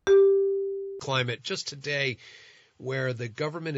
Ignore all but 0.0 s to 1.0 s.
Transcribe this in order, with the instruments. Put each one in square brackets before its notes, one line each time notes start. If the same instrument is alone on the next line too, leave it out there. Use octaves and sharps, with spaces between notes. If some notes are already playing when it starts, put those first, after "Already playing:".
[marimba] G4